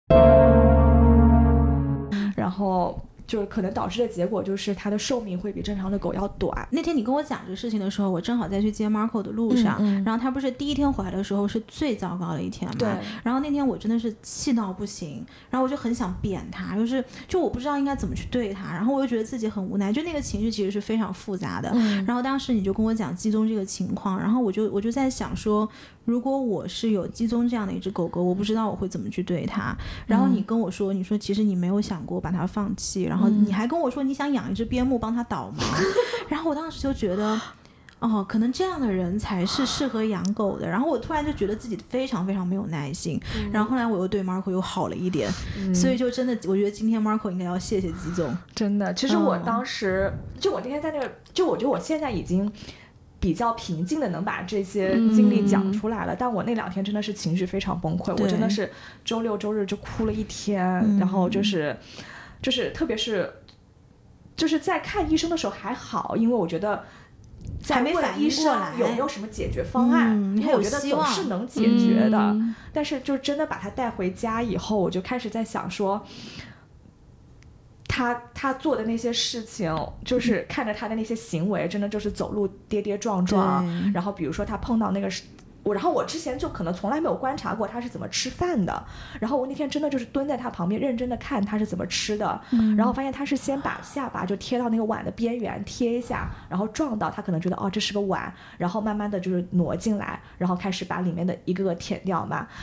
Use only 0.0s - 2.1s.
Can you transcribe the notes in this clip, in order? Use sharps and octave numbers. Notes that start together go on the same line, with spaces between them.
D2 C#3 A3 A#3 C5 E5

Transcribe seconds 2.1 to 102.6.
然后。就是可能导致的结果就是它的寿命会比正常的狗要短。那天你跟我讲这个事情的时候，我正好在去接 Marco 的路上，然后他不是第一天回来的时候是最糟糕的一天嘛？对。然后那天我真的是气到不行，然后我就很想扁他，就是就我不知道应该怎么去对他，然后我又觉得自己很无奈，就那个情绪其实是非常复杂的。然后当时你就跟我讲鸡宗这个情况，然后我就我就在想说，如果我是有鸡枞这样的一只狗狗，我不知道我会怎么去对它。然后你跟我说，你说其实你没有想过把它放弃。然后你还跟我说你想养一只边牧帮它导盲，然后我当时就觉得，哦，可能这样的人才是适合养狗的。然后我突然就觉得自己非常非常没有耐心。然后后来我又对 Marco 又好了一点，所以就真的，我觉得今天 Marco 应该要谢谢吉总。真的，其实我当时就我那天在那个，就我觉得我现在已经比较平静的能把这些经历讲出来了。但我那两天真的是情绪非常崩溃，我真的是周六周日就哭了一天，然后就是。就是，特别是，就是在看医生的时候还好，因为我觉得在问医生有没有什么解决方案，因为我觉得总是能解决的。但是，就真的把他带回家以后，我就开始在想说。他他做的那些事情，就是看着他的那些行为，真的就是走路跌跌撞撞。然后比如说他碰到那个是。我然后我之前就可能从来没有观察过他是怎么吃饭的，然后我那天真的就是蹲在他旁边认真的看他是怎么吃的，然后发现他是先把下巴就贴到那个碗的边缘贴一下，然后撞到他可能觉得哦这是个碗，然后慢慢的就是挪进来，然后开始把里面的一个个舔掉嘛，